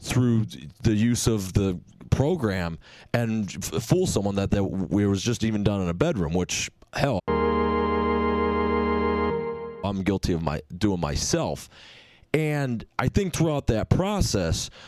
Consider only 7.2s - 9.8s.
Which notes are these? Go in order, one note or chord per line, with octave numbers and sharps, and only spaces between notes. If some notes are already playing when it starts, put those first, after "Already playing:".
D#2 G3 A#3 G#4 A#4 C6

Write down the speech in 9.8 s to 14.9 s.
I'm guilty of my doing myself. And I think throughout that process,